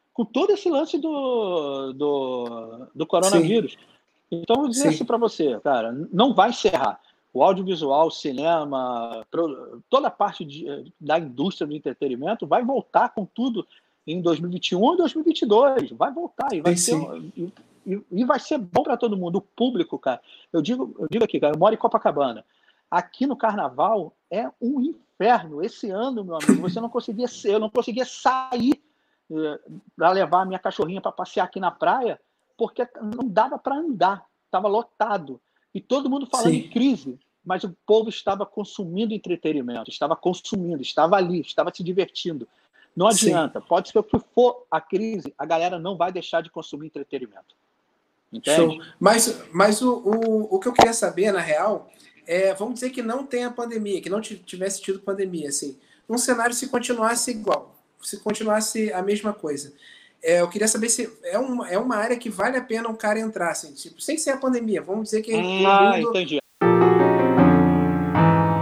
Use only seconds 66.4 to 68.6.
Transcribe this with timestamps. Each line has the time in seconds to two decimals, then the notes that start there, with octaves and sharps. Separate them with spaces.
66.61 A#2 F3 G4 A4
66.81 F#4 G#4
66.99 C#4 D#4
67.19 C4
67.37 F2 D3 F3 C#4
68.15 G#2 E3